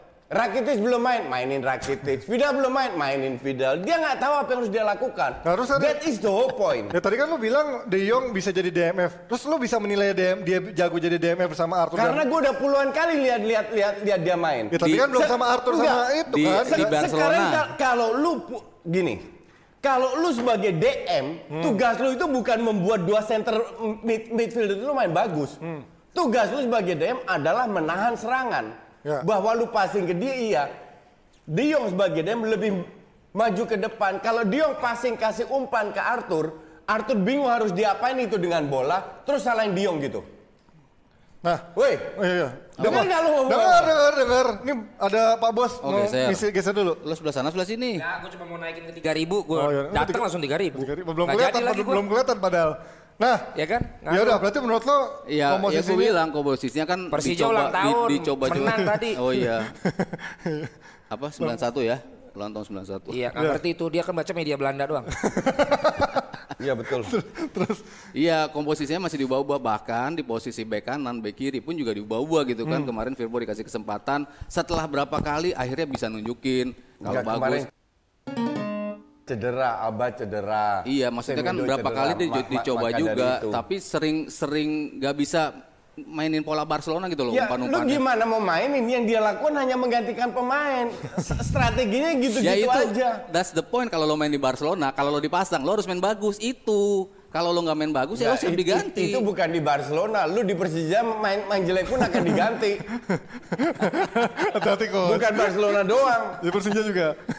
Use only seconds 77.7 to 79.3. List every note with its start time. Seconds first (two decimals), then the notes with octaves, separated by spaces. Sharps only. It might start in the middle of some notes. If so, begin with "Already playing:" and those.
78.27 C#4
78.37 A#3
78.46 D4
78.56 G#3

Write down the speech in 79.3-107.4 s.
cedera, Abah cedera. Iya, maksudnya kan berapa cedera, kali dia ma- ma- dicoba juga, itu. tapi sering-sering nggak bisa mainin pola Barcelona gitu loh Ya, lu umpan-umpannya. gimana mau mainin? Yang dia lakukan hanya menggantikan pemain. Strateginya Ya gitu-gitu itu, aja. that's the point kalau lo main di Barcelona, kalau lo dipasang, lo harus main bagus itu. Kalau lo nggak main bagus ya lo siap itu- diganti. Itu bukan di Barcelona. Lu di Persija main main jelek pun akan diganti. hati-hati kok. bukan Barcelona doang. Di Persija juga.